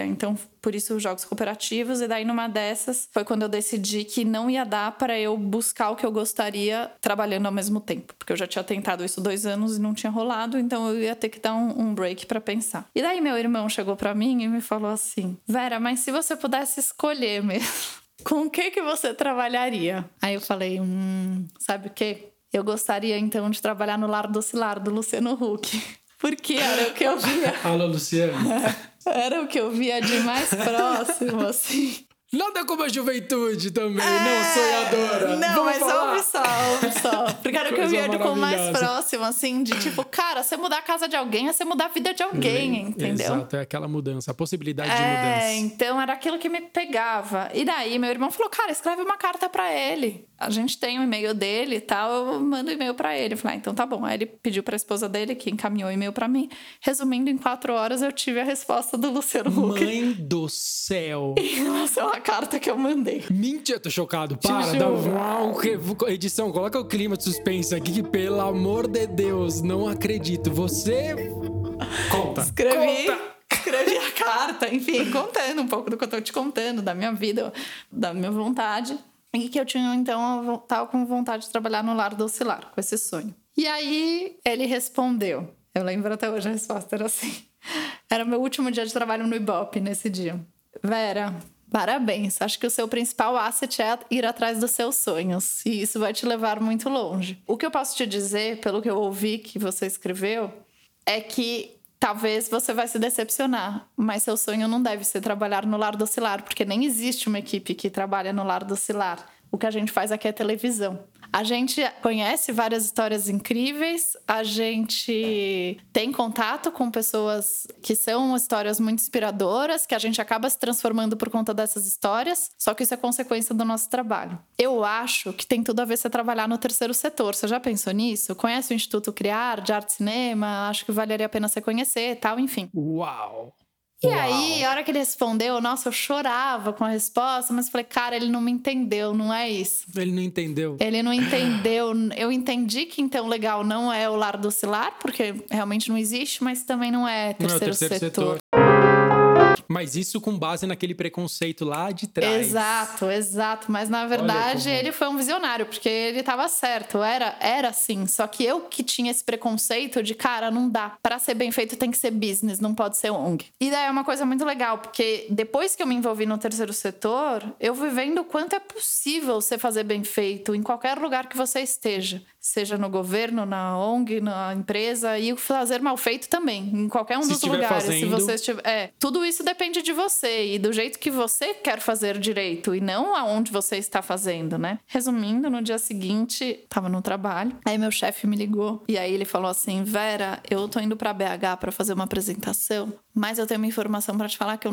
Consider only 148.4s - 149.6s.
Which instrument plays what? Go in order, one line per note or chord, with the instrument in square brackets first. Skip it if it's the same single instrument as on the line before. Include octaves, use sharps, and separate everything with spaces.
[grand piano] C#3 G#3 C4 A#4
G4
G4
G#4
F4
G4